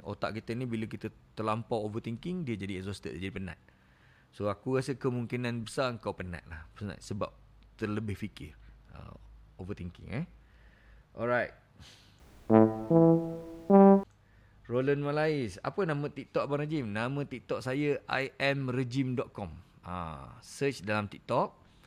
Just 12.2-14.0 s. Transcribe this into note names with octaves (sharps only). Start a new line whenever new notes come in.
A2
E3
G3